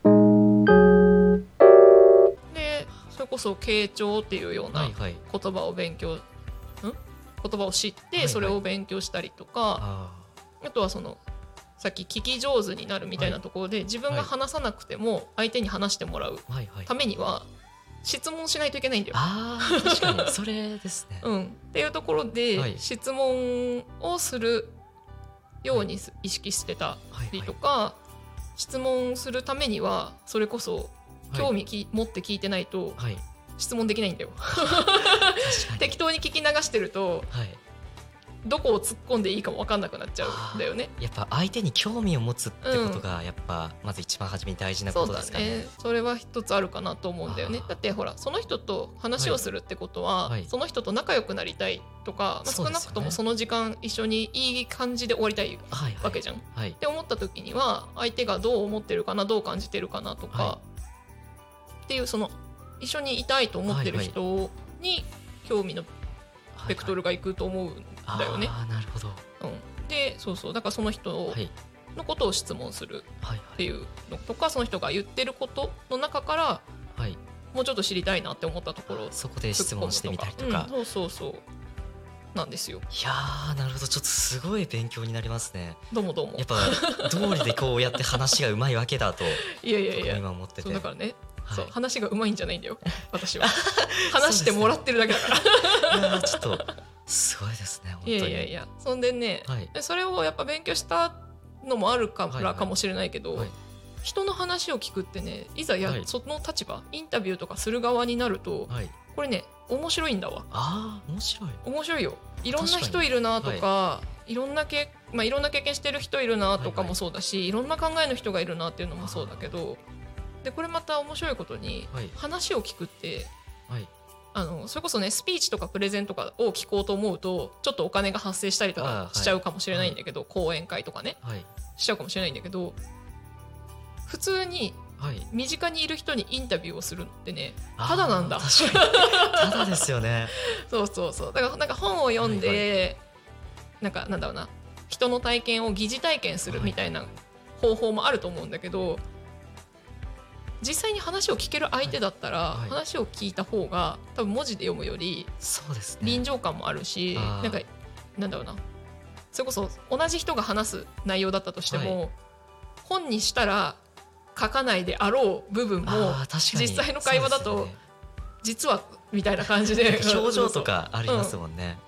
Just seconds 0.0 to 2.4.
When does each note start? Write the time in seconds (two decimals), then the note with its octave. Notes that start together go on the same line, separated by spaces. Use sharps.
0.05 A#2 G#3 D#4
0.67 C2 F#3 G#4 G6
1.60 F#4 G4 A#4 C#5 D5 E5